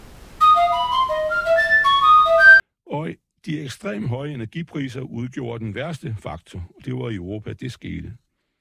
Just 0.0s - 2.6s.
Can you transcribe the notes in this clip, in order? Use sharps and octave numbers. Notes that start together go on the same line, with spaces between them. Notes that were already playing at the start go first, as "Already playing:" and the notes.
D#6
F5
B5
C6
D#5
F6
E5
A6
C#6
D#6
E5
G6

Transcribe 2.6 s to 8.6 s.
og de ekstremt høje energipriser udgjorde den værste faktor. Det var i Europa, det skete.